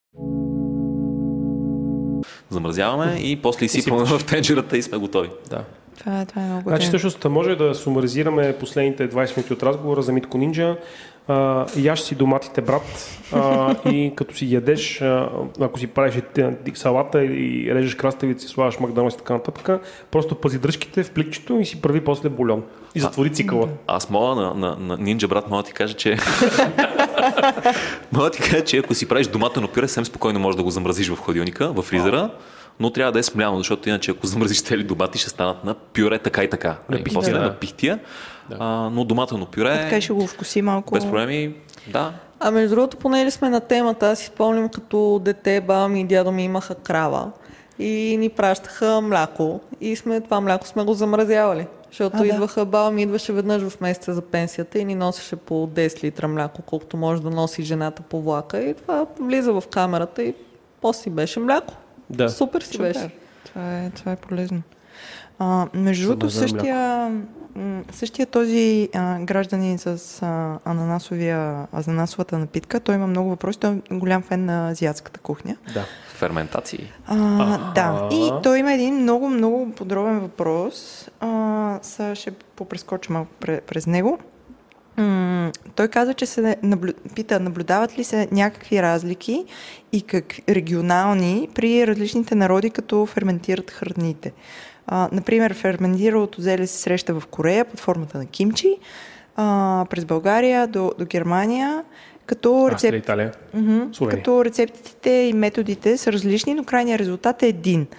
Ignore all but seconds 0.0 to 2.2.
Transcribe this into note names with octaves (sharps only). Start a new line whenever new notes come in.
D2 C#3 E3 A3 C#4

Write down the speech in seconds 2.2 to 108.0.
замразяваме и после изсипваме в тенджерата и сме готови. Да. това, е- това е много Значи всъщност може да сумаризираме последните 20 минути от разговора за Митко Нинджа. А, яш си доматите, брат, а, и като си ядеш, а, ако си правиш салата и режеш краставици, слагаш магданоз и така нататък, просто пази дръжките в пликчето и си прави после бульон. И затвори цикъла. Аз мога на, на, на Ninja брат, мога да ти кажа, че мога да ти кажа, че ако си правиш доматено пюре, съвсем спокойно можеш да го замразиш в хладилника, в фризера, но трябва да е смляно, защото иначе ако замразиш цели домати, ще станат на пюре така и така. Пихтия, После да. на пихтия, а, но доматено пюре, Така ще го вкуси малко. без проблеми, да. А между другото, понеже сме на темата, аз си спомням като дете, баба ми и дядо ми имаха крава и ни пращаха мляко и сме, това мляко сме го замразявали. Защото А, да. идваха, баба ми идваше веднъж в месеца за пенсията и ни носеше по 10 литра мляко, колкото може да носи жената по влака и това влиза в камерата и после си беше мляко. Да. Супер си Супер. беше. Това е, това е полезно. А, между другото, същия, същия този а, гражданин с а, ананасовия, ананасовата напитка, той има много въпроси. Той е голям фен на азиатската кухня. Да. Ферментации. А, Аха. да, и той има един много, много подробен въпрос. А, сега ще попрескоча малко пре- през него. М, той каза, че се наблю... пита, наблюдават ли се някакви разлики и как... регионални при различните народи, като ферментират храните. А, например, ферментиралото зеле се среща в Корея под формата на кимчи, а, през България до, до Германия, като Австрия, рецепт... Италия. Словения. Като рецептите и методите са различни, но крайният резултат е един.